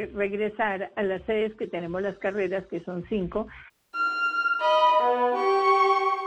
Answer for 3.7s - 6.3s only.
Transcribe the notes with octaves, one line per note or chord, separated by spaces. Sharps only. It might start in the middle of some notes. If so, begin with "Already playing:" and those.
F6
D#5 B5
B3
G4 C#6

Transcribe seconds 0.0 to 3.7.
regresar a las sedes que tenemos las carreras, que son cinco,